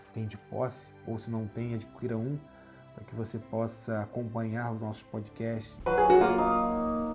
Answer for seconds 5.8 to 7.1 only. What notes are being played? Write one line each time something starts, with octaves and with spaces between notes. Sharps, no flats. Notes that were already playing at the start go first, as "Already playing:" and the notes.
F#3 B4
G#4
F#3
F#4
A#3 F4
D#4